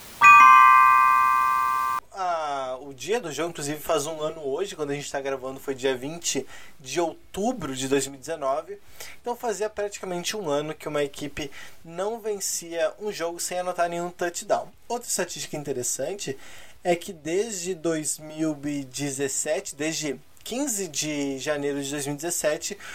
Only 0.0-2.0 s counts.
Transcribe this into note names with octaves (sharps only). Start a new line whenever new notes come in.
A#5 D6 G6 B6 D#7
C6 C7